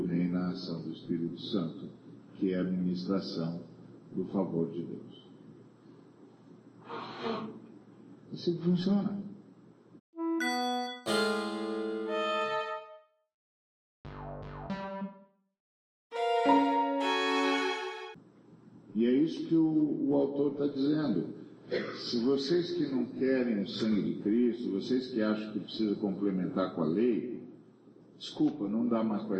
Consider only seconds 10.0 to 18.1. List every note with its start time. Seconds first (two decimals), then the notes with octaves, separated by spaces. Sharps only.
10.15 E4
10.40 B3 F#6 B6
11.06 A2 G#3 F4
12.09 A4 D#5
14.05 G1
14.42 G1
14.70 G3
16.11 A#4 B4 F5
16.45 C#4 A#5
16.99 F#4 A4 G#5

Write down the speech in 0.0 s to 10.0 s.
reina a ação do Espírito Santo, que é a administração do favor de Deus. Assim funciona.